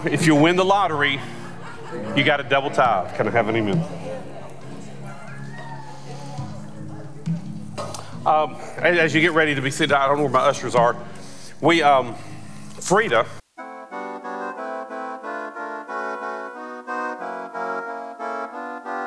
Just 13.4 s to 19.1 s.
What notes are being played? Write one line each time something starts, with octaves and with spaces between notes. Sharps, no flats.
A3 C4 E4 F#5
G3 B3 D4 F#4 F#5
G3 B3 D4 F#4 C#5
C5
A3 C4 E4 B4
A3 C4 E4 B4
A3 D4 F4 B4
A3 D4 F4 A#4
A3 C#4 F#4 B4
A3 C#4 F#4
B3 D#4 F#4
B3 D#4 F#4 C5
F#3 A#3 C#4 E4 B4
F#3 A#3 C#4 E4 A#4
A#3 C#4 E4
A#3 C#4 E4 A4
B3 D4 F4
B3 D4 F4 G4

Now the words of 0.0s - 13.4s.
if you win the lottery, you got a double tithe. Can I have an amen? Um, as you get ready to be seated, I don't know where my ushers are. We, um, Frida,